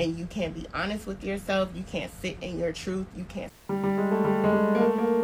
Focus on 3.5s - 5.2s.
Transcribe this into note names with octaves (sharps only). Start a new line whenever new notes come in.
G3
G3
G#3
A3
G3
G#3
G3
A#3
A3
A#3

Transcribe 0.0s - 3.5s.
and you can't be honest with yourself, you can't sit in your truth, you can't